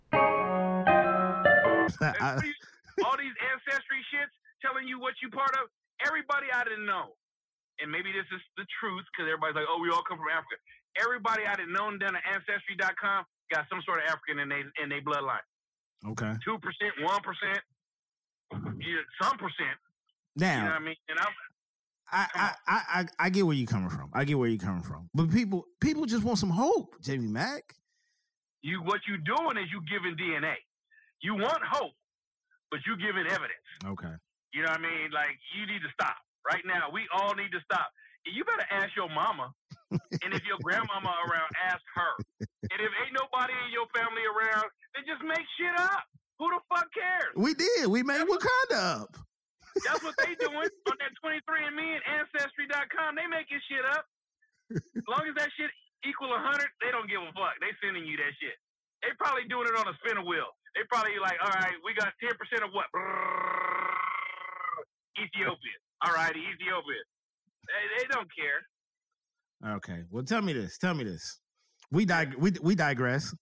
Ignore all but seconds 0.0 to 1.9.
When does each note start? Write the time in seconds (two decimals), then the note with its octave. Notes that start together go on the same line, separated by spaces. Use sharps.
0.13 D#4 G#4 C#5
0.38 F#3
0.87 F4 D#5 G5
1.04 F#3 E6
1.45 D5 F5
1.64 E4 F#4 A4 D5 C6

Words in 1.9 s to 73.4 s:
I- you- all these ancestry shits telling you what you part of. Everybody I didn't know, and maybe this is the truth because everybody's like, "Oh, we all come from Africa." Everybody I didn't known down at ancestry.com got some sort of African in their in their bloodline. okay. Two percent, one percent, yeah, some percent. You know Now, what I mean? And I'm I, I, I, I, I get where you're coming from. I get where you're coming from. But people, people just want some hope, Jamie Mack. you. What you doing is you giving DNA. You want hope, but you giving evidence. Okay. You know what I mean? Like you need to stop right now. We all need to stop. You better ask your mama, and if your grandmama around, ask her. And if ain't nobody in your family around, then just make shit up. Who the fuck cares? We did. We made Wakanda up. That's what they doing on that 23andMe and Ancestry.com. They making shit up. As long as that shit equal 100, they don't give a fuck. They sending you that shit. They probably doing it on a spinner wheel. They probably like, all right, we got 10% of what? Ethiopia. All right, Ethiopia. They, they don't care. Okay. Well, tell me this. Tell me this. We dig- we we digress.